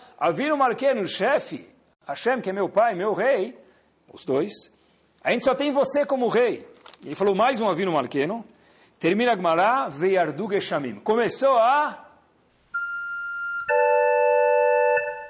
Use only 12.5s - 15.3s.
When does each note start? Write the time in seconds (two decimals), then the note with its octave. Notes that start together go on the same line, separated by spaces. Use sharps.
12.74 F6
13.69 B4 D5 A5